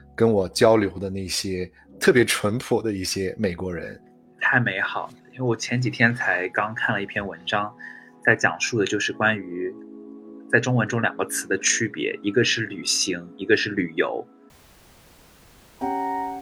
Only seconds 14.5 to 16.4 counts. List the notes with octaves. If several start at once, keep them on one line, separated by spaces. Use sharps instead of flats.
C#4 G4 F#5 G5 A#5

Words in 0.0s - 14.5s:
跟我交流的那些。特别淳朴的一些美国人，太美好。因为我前几天才刚看了一篇文章，在讲述的就是关于在中文中两个词的区别，一个是旅行，一个是旅游。